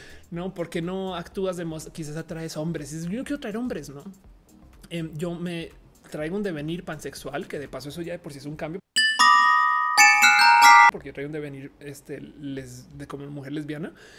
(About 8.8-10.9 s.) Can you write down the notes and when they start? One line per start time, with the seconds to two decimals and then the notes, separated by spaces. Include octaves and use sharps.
8.96 A6 F#7
9.19 B5 D6 D#6 A#6
9.98 G#5 A6 C#7 D7 E7
10.22 F6 F#6 C7 C#7 E7
10.39 A#5 G6
10.62 G#5 A#5 D6 F6 B6 C7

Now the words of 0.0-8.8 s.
no, porque no actúas de quizás atraes hombres. Yo no quiero traer hombres, no? Em, yo me traigo un devenir pansexual, que de paso eso ya de por sí es un cambio,